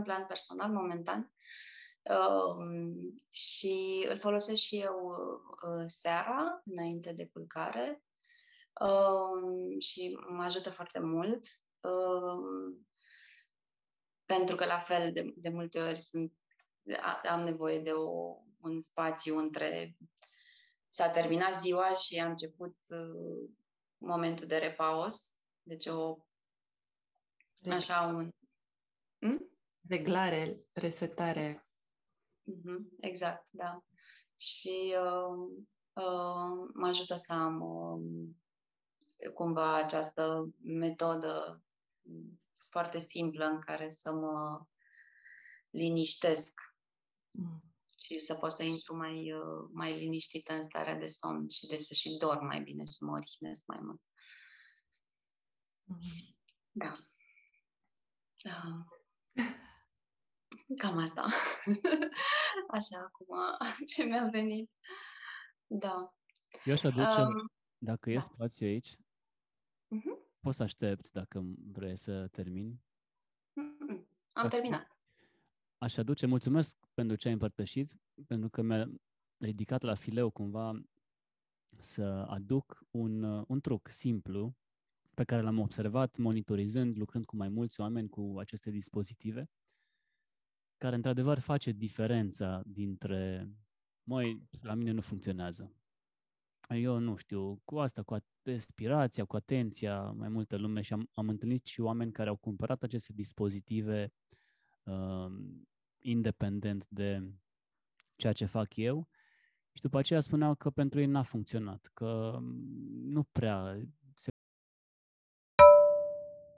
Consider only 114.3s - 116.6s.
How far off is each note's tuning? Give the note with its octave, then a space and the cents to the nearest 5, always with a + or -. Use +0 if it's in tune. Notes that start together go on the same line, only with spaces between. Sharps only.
D5 +0 B5 +0 E6 -10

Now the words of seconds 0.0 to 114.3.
plan personal, momentan. Um, și îl folosesc și eu uh, seara, înainte de culcare, uh, și mă ajută foarte mult. Uh, pentru că la fel de, de multe ori sunt, am nevoie de o, un spațiu între s-a terminat ziua și a început uh, momentul de repaus. Deci o de, așa un hmm? reglare, resetare. Mm-hmm, exact, da. Și uh, uh, mă ajută să am uh, cumva această metodă foarte simplă în care să mă liniștesc mm. Și să pot să intru mai, uh, mai liniștită în starea de somn și de să și dorm mai bine, să mă odihnesc mai mult. Mm. Da. Uh. Cam asta. Așa, acum, ce mi-a venit. Da. Eu aș aduce, um, dacă e da. spațiu aici, uh-huh. poți să aștept dacă vrei să termin. Uh-huh. Am terminat. Aș aduce, mulțumesc pentru ce ai împărtășit, pentru că mi-a ridicat la fileu cumva să aduc un, un truc simplu pe care l-am observat monitorizând, lucrând cu mai mulți oameni cu aceste dispozitive care într-adevăr face diferența dintre, măi, la mine nu funcționează. Eu nu știu, cu asta, cu respirația, cu atenția, mai multă lume și am, am întâlnit și oameni care au cumpărat aceste dispozitive uh, independent de ceea ce fac eu și după aceea spuneau că pentru ei n-a funcționat, că nu prea se